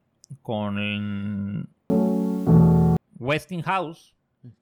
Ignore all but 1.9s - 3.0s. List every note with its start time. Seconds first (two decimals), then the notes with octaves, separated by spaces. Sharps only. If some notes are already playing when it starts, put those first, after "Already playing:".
Already playing: F#3 A3 C#4
2.47 E2 B2 A3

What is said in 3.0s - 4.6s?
Westinghouse.